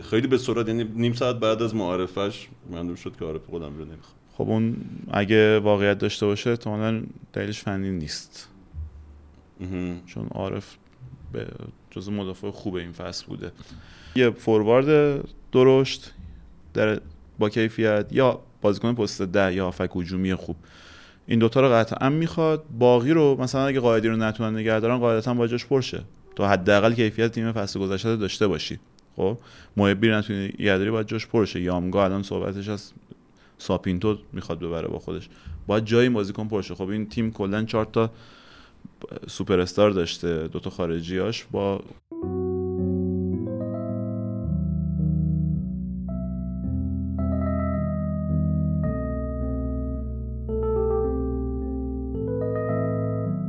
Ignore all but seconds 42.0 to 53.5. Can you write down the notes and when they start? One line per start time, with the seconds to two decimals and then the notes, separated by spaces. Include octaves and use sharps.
42.12 E4
42.22 F#2 F#3 C4 F#4
42.78 F#2 F#3 C4
43.33 A2 G3 B3 E4
43.47 C5
43.61 D#5
43.74 E5
43.88 A2 G3 B3
44.43 D#2 D#3 F#3
44.98 D#2 D#3 F#3
45.53 C2 C3 F#3 B3
46.08 C2 C3 F#3 B3 E5
46.64 E2 B2 G3 C4
47.18 E2 B2 G3 C4 E5
47.32 D#5
47.42 E5
47.46 D#5
47.60 E5
47.74 E2 D#3 G3 B3 D#5
48.29 E2 D#3 G3 B3
48.83 C2 B2 A3 C4 D#5
49.39 C2 B2 A3 C4
49.94 C2 B2 A3
50.49 C2 B2 A3 A4
50.63 A4
50.76 G4
50.90 G4
51.04 C2 B2 A3 C4
51.60 C2 B2 A3 C4
52.14 A2 E3 A3 C4 A4
52.28 B4
52.41 D#5
52.56 D#5
52.69 A2 E3 A3 C4 E5
53.25 D#3 F#3 B3